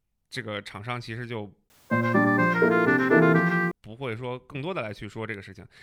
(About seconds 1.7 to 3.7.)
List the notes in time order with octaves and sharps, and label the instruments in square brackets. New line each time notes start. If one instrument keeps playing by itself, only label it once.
[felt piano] A#2 [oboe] C5
[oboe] C5
[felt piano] G3 D4 [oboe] D5
[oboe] D5
[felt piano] F3 [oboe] C5
[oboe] A#4
[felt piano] A#3 E4 A4
[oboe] F4
[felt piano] C3 [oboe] D4
[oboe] C4
[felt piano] E3 A#3 E4 A4 [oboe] D4
[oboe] F4
[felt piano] F3 [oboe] G4
[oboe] G4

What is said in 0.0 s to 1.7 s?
这个厂商其实就。